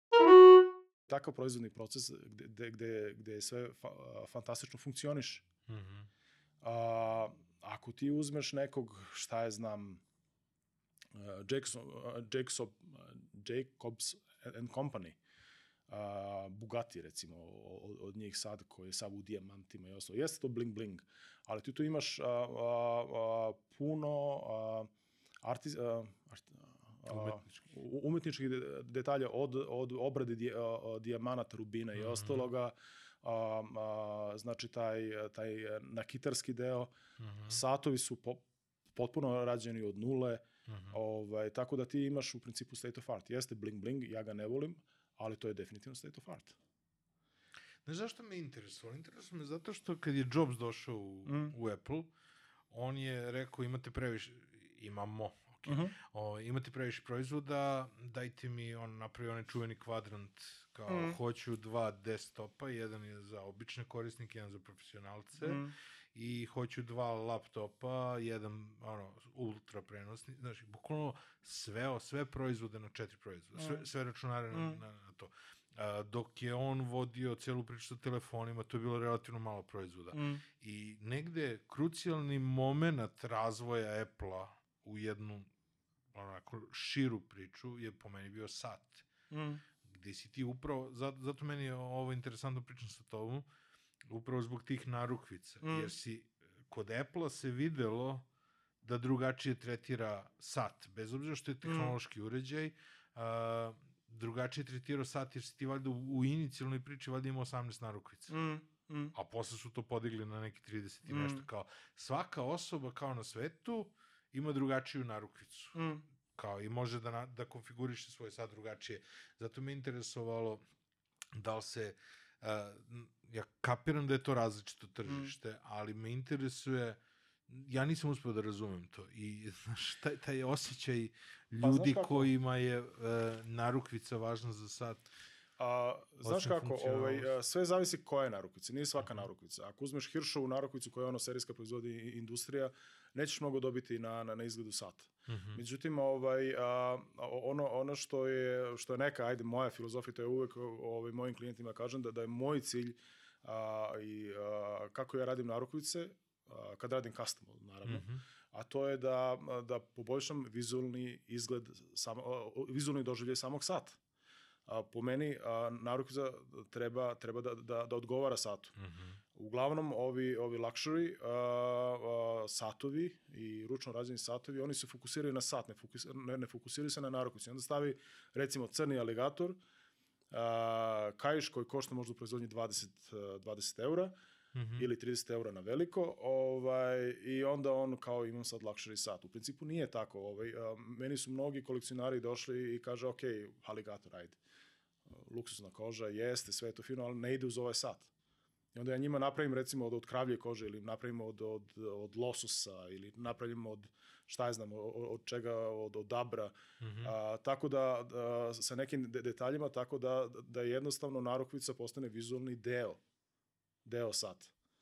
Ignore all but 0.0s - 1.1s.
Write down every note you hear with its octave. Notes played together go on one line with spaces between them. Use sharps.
A#4
E4
F#4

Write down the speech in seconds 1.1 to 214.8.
takav proizvodni proces gde, gde, gde, sve fa, fantastično funkcioniše. Mhm. A, ako ti uzmeš nekog, šta je znam, uh, Jackson, uh, Jacob, uh, Jacobs and Company, uh, Bugatti recimo, od, od njih sad, koji je sad u dijamantima i ostalo. Jeste to bling bling, ali ti tu imaš uh, uh, uh, puno uh, artiz, uh, art, uh, umetničkih de- detalja od, od obrade di, uh, dijamanata, rubina i ostaloga, a, a, znači taj, taj nakitarski deo, satovi su po, potpuno rađeni od nule, ovaj, tako da ti imaš u principu state of art. Jeste bling bling, ja ga ne volim, ali to je definitivno state of art. Znaš zašto me interesuje? Interesuje me zato što kad je Jobs došao u, Mm. u Apple, on je rekao imate previše, imamo, ok, ok. O, imate previše proizvoda, dajte mi, on napravi onaj čuveni kvadrant, kao hoću dva desktopa, jedan je za obične korisnike, jedan za profesionalce, i hoću dva laptopa, jedan ono, ultra prenosni, znači, bukvalno sve, sve proizvode na četiri proizvoda, sve, sve računare na, na, na to. A, dok je on vodio celu priču sa telefonima, to je bilo relativno malo proizvoda. I negde krucijalni moment razvoja Apple-a u jednu onako širu priču je po meni bio sat. Mm. Gde si ti upravo, zato, zato meni je ovo interesantno pričam sa tobom, upravo zbog tih narukvica. Mm. Jer si, kod Apple-a se videlo da drugačije tretira sat, bez obzira što je tehnološki mm. uređaj, a, drugačije tretirao sat, jer si ti valjda u, u inicijalnoj priči valjda imao 18 narukvica. Mm. Mm. A posle su to podigli na neki 30 i nešto. Kao, svaka osoba kao na svetu ima drugačiju narukvicu. Mm. Kao i može da, na, da konfiguriše svoj sat drugačije. Zato me interesovalo da li se uh, ja kapiram da je to različito tržište, mm. ali me interesuje ja nisam uspeo da razumem to i znaš, taj, taj osjećaj ljudi kako? kojima je uh, narukvica važna za sat. A, znaš kako, ovaj, sve zavisi koja je narukvica, nije svaka narukvica. Ako uzmeš Hirschovu narukvicu koja je ono serijska proizvodi industrija, nećeš mnogo dobiti na, na, na izgledu sata. Međutim, ovaj, a, ono, ono što je, što je neka, ajde, moja filozofija, to je uvek ovaj, mojim klijentima kažem da, da je moj cilj a, i a, kako ja radim narukvice, a, kad radim custom, naravno, a to je da, da poboljšam vizualni izgled, sam, a, vizualni doživljaj samog sata. A, po meni a, narukvica treba, treba da, da, da odgovara satu. Uglavnom, ovi, ovi luxury a, a, satovi i ručno rađeni satovi, oni se fokusiraju na sat, ne, fokus, ne, ne fokusiraju se na narukvicu. Onda stavi, recimo, crni aligator, a, kaiš koji košta možda u proizvodnji 20, a, 20 eura, Mhm. ili 30 eura na veliko, ovaj, i onda on kao imam sad luxury sat. U principu nije tako. Ovaj, a, meni su mnogi kolekcionari došli i kaže, ok, aligator, ajde. Luksuzna koža, jeste, sve je to fino, ali ne ide uz ovaj sat. I onda ja njima napravim recimo od, od kravlje kože ili napravim od, od, od lososa ili napravim od, šta je znam, od, od čega, od, od dabra. Mm -hmm. a, tako da, da, sa nekim de, detaljima, tako da, da jednostavno narukvica postane vizualni deo deo sata.